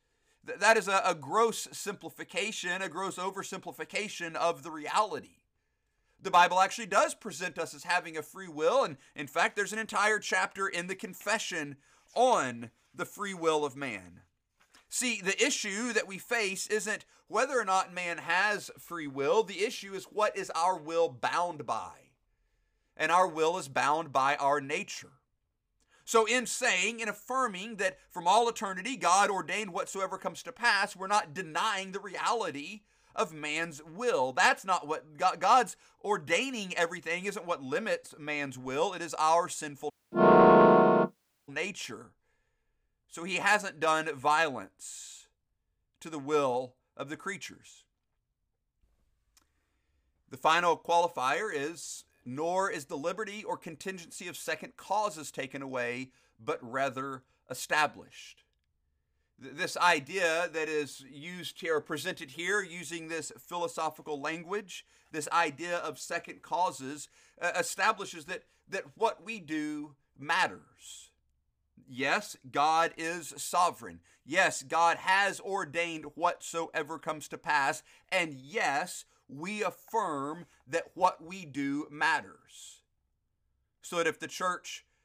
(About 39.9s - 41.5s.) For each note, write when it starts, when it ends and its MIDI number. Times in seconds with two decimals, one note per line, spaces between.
40.14 41.03 51
40.14 41.03 54
40.14 41.03 56
40.14 41.03 57
40.14 41.03 59
40.14 41.03 65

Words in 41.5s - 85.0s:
nature. So, He hasn't done violence to the will of the creatures. The final qualifier is nor is the liberty or contingency of second causes taken away, but rather established. This idea that is used here, presented here using this philosophical language, this idea of second causes, uh, establishes that, that what we do matters. Yes, God is sovereign. Yes, God has ordained whatsoever comes to pass. And yes, we affirm that what we do matters. So that if the church